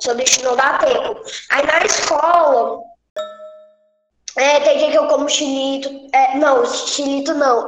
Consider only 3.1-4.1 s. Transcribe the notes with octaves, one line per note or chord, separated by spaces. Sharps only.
D#5 E6